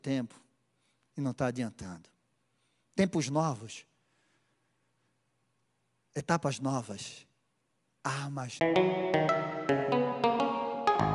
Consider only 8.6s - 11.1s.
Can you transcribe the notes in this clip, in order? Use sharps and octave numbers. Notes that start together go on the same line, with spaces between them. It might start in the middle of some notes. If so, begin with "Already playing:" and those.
E3
F#3
D#3
E5
C#3
B3
A#3
C#4
G#4
G#1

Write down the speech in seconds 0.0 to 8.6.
tempo e não está adiantando? Tempos novos, etapas novas, armas